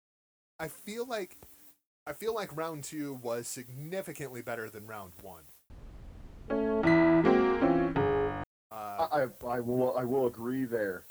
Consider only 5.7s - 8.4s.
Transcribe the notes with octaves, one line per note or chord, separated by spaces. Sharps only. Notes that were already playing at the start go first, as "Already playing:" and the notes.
A3 C#4
E2 E4 B6
G#3 A#3 C4 F#4
E3 C4 C#4 F4
G1 G#4